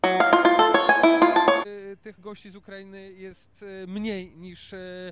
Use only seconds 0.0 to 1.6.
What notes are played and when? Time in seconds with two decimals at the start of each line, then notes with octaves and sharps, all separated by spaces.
0.04 F#3
0.20 F5
0.33 F4
0.45 F4
0.59 A4
0.74 C#5
0.89 G#5
1.03 E4
1.22 F4
1.36 A5
1.48 C#5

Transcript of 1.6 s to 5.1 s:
tych gości z Ukrainy jest mniej niż